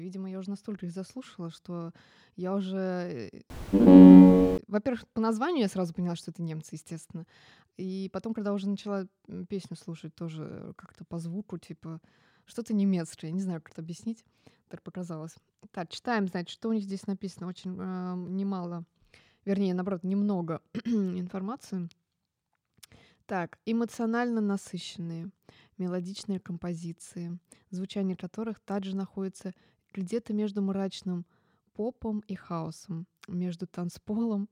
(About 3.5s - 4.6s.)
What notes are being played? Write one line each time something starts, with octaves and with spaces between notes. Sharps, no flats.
G2
A#2
F#2